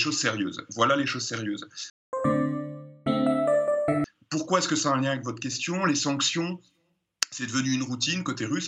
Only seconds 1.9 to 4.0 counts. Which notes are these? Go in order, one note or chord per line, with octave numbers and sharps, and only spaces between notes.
C5
D3 A3 C4 D5
D3 A3 C4 E5
E5
D5
D5
D3 E5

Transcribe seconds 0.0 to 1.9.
choses sérieuses. Voilà les choses sérieuses.